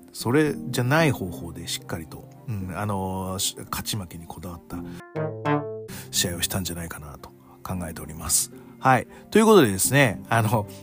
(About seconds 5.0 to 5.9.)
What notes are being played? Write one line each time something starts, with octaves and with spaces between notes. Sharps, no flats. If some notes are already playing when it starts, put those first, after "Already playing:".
Already playing: F4
A2 D#3
D3 A3